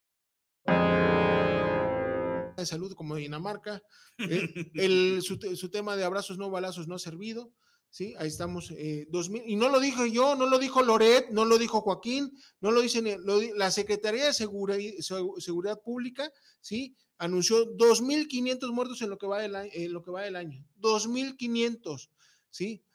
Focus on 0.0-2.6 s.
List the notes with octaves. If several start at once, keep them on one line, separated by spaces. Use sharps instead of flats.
A1 F2 D3 G#3 C5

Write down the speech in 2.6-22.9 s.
de salud como Dinamarca, el, su, su tema de abrazos no balazos no ha servido, ¿sí? Ahí estamos, eh, 2000, y no lo dije yo, no lo dijo Loret, no lo dijo Joaquín, no lo dice la Secretaría de Seguridad, Pública, ¿sí? Anunció 2.500 muertos en lo que va del, en lo que va del año, 2.500, ¿sí?